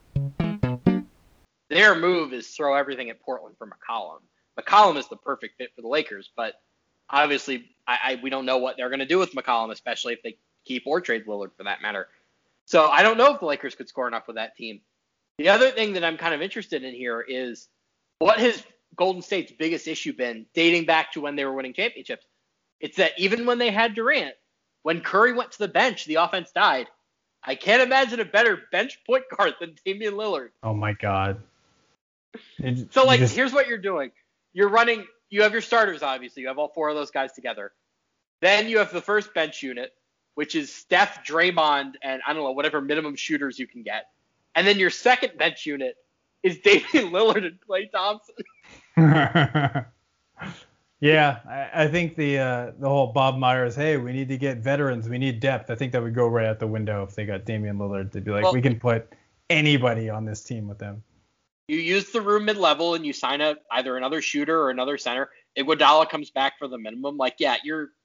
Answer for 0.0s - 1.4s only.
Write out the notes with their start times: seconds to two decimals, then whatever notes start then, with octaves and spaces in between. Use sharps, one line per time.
0.16 C#3
0.40 E3 G#3
0.63 B2
0.86 F#3 A#3 D4